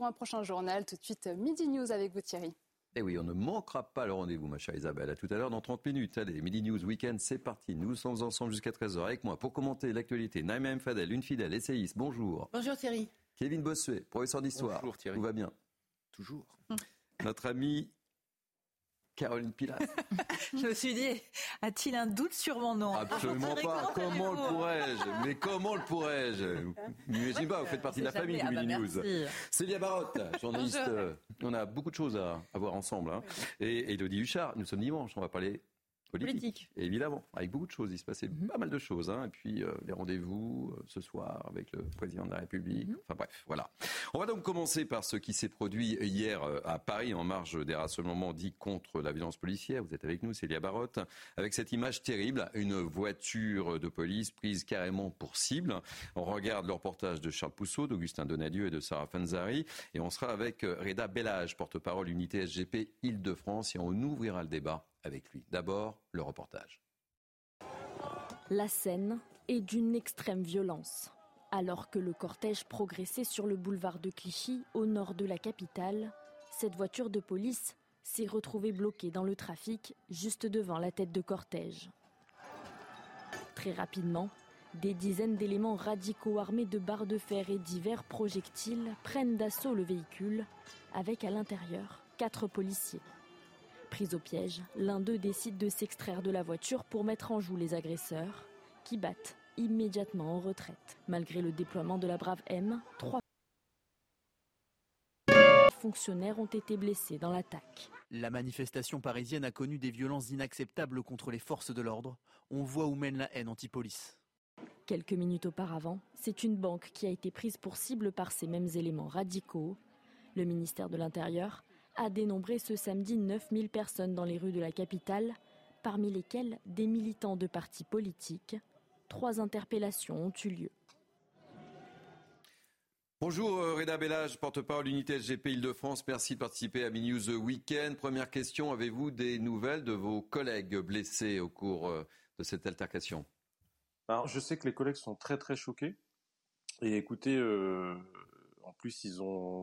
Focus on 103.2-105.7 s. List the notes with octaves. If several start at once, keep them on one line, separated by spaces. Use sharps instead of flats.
C#5 D5 F5